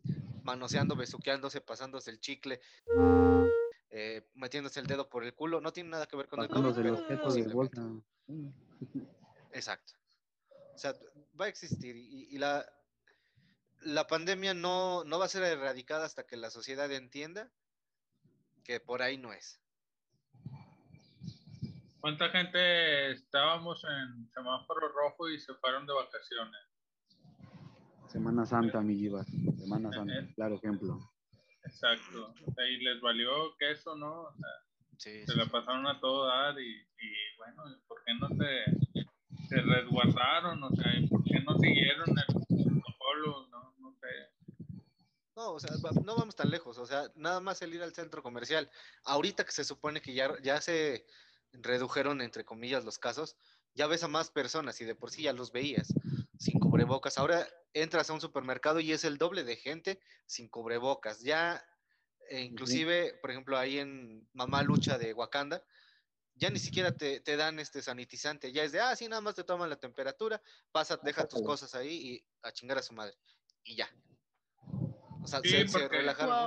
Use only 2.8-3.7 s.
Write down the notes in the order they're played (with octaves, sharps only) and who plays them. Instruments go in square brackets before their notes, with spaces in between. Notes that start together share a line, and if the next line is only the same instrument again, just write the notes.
[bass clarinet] F2 [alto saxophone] A#4